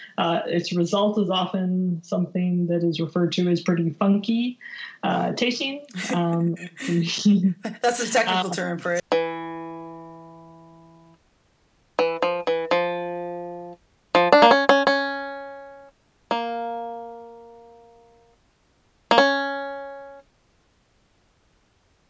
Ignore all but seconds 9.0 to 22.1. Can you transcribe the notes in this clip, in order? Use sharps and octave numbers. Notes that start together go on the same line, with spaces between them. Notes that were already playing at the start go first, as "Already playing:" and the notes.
E3
E3
F3
E3
F3
F3
D4
A#3
C#4
C#4
C#4
A#3
A#3
C#4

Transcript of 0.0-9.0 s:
Uh, its result is often something that is referred to as pretty funky uh, tasting. Um, That's a technical uh, term for it.